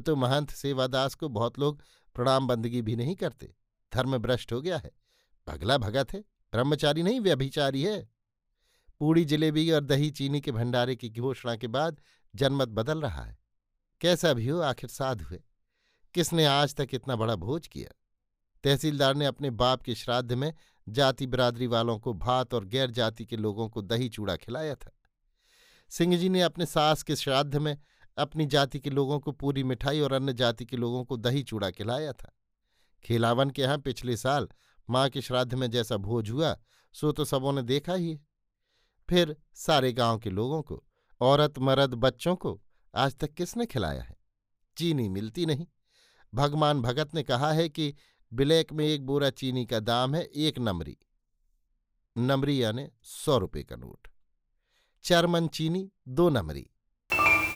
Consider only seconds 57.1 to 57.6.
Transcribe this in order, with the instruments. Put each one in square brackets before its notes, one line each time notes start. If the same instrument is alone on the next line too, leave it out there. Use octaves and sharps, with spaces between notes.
[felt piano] E7
D6
D7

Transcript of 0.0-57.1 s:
तो महंत सेवादास को बहुत लोग प्रणाम बंदगी भी नहीं करते। धर्म भ्रष्ट हो गया है। भगला भगत है। ब्रह्मचारी नहीं, व्यभिचारी है। पूड़ी जलेबी और दही चीनी के भंडारे की घोषणा के बाद जनमत बदल रहा है। कैसा भी हो, आखिर साध हुए। किसने आज तक इतना बड़ा भोज किया? तहसीलदार ने अपने बाप के श्राद्ध में जाति बिरादरी वालों को भात और गैर जाति के लोगों को दही चूड़ा खिलाया था। सिंह जी ने अपने सास के श्राद्ध में अपनी जाति के लोगों को पूरी मिठाई और अन्य जाति के लोगों को दही चूड़ा खिलाया था। खिलावन के यहाँ पिछले साल माँ के श्राद्ध में जैसा भोज हुआ, सो तो सबों ने देखा ही फिर सारे गाँव के लोगों को, औरत, मर्द, बच्चों को आज तक किसने खिलाया है? चीनी मिलती नहीं। भगवान भगत ने कहा है कि ब्लैक में एक बोरा चीनी का दाम है, एक नमरी। नमरी यानी सौ रुपये का नोट। चरमन चीनी, दो नमरी।